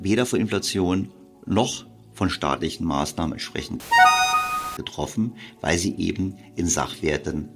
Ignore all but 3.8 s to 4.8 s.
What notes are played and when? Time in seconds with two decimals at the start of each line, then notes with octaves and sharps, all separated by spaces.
3.92 A#5
3.99 F#5
4.05 D#6